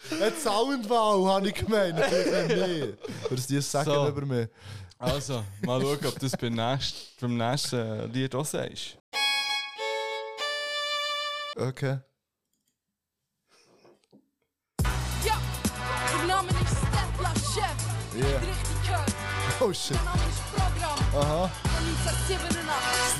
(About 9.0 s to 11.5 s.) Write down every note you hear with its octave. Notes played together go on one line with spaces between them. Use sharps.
G#5 C#6
A4 C#5
D5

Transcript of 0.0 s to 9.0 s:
Ein Soundwall habe ich gemeint. Nicht. Würdest du das sagen So. über mich? Also, mal schauen, ob du das beim nächsten, beim nächsten Lied auch sagst.